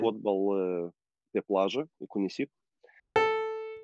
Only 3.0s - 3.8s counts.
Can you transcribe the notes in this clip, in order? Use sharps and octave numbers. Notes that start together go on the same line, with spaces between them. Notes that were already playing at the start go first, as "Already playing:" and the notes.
A4